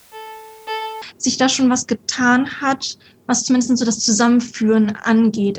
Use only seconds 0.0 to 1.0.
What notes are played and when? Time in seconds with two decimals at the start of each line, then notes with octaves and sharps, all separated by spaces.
0.12 A4
0.67 A4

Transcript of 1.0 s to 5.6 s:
sich da schon was getan hat, was zumindest so das Zusammenführen angeht.